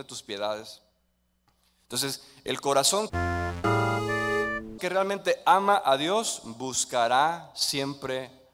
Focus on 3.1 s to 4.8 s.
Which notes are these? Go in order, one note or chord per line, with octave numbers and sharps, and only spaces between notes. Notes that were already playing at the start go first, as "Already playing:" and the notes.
F2 F4
A2 G3 G#4 F5
D5